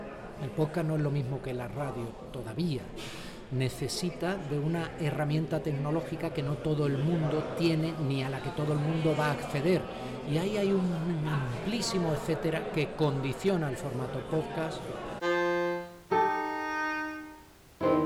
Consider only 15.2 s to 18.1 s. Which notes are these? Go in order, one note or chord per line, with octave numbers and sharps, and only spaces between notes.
F3
D#4 G4 A4
E2 D#3 C4 E4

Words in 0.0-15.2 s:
el podcast no es lo mismo que la radio todavía necesita de una herramienta tecnológica que no todo el mundo tiene ni a la que todo el mundo va a acceder. Y ahí hay un amplísimo etcétera que condiciona el formato podcast